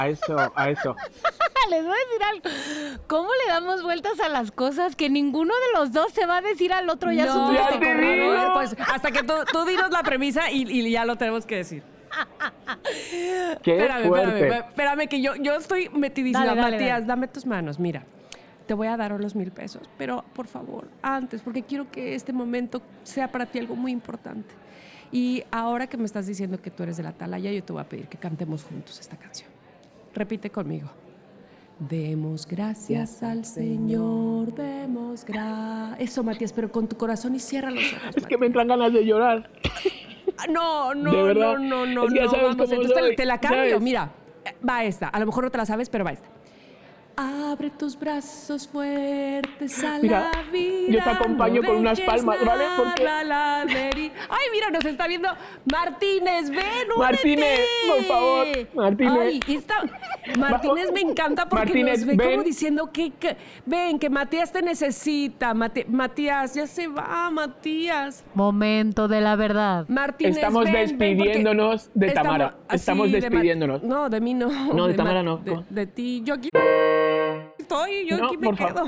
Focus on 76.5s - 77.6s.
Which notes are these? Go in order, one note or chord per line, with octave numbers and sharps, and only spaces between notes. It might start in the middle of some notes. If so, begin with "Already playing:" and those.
D#3 C5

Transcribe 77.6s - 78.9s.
estoy, yo No, aquí me por quedo.